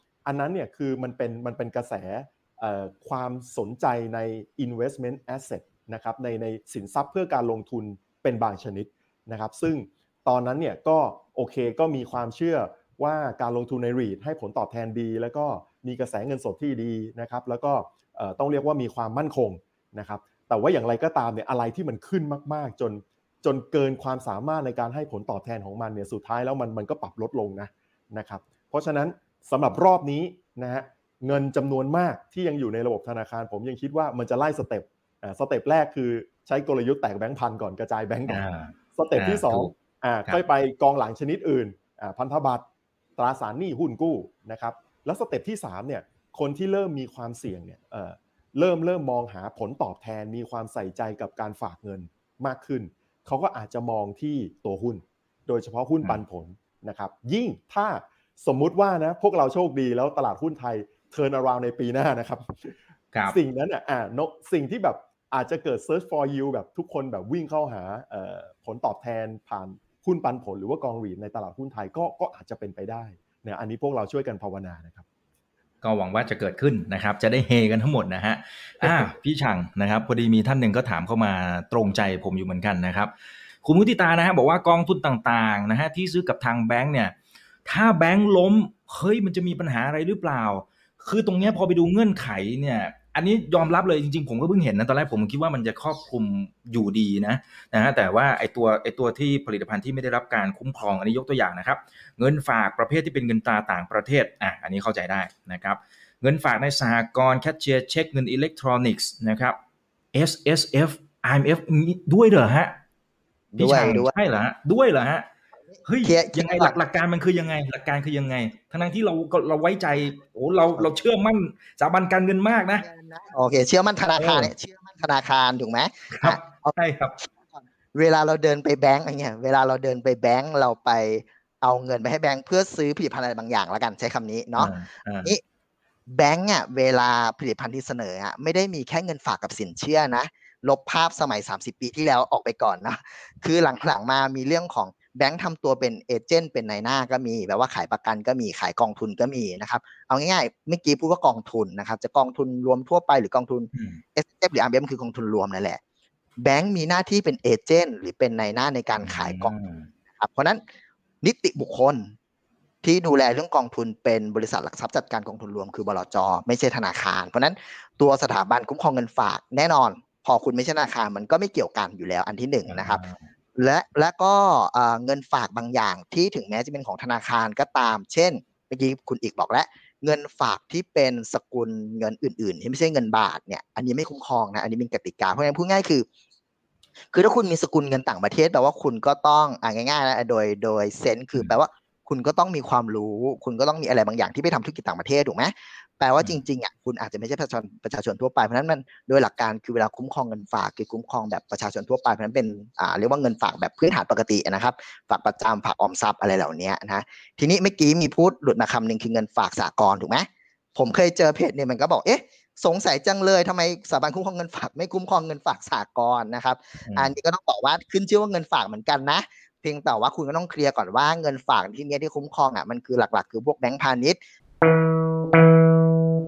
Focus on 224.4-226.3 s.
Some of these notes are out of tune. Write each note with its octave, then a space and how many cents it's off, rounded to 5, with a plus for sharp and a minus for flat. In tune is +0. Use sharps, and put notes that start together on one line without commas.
E3 -35
E3 -20